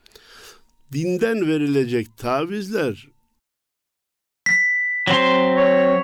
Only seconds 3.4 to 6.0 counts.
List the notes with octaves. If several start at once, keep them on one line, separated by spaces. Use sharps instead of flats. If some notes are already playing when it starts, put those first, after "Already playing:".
B6
F#3 C4 C6
C#5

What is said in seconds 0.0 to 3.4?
Dinden verilecek tavizler